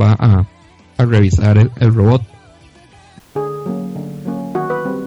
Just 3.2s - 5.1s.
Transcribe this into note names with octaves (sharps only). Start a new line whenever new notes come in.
D3 G#4
F#3 A#3 C#4
D3
F#3 A#3 C#4
D#3 F#4
B4
G3 C4